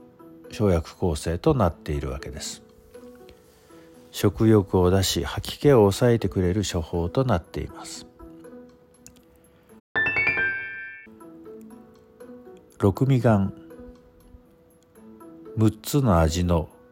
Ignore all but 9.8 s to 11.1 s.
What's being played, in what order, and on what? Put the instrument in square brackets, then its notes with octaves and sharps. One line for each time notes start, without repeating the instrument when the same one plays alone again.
[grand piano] A6
E7
C#7
D7
G6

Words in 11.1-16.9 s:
六味丸。6つの味の